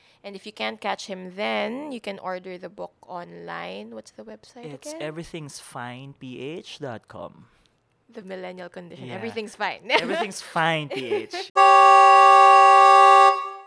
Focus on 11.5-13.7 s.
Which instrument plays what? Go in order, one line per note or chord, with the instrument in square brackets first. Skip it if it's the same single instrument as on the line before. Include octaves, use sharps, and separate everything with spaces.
[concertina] G4 C#5